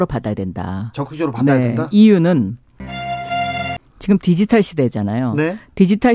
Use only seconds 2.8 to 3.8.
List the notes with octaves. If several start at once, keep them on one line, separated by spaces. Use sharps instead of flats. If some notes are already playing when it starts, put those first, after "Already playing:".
Already playing: C2 C3 G3
F5
F2 C3 G3 F5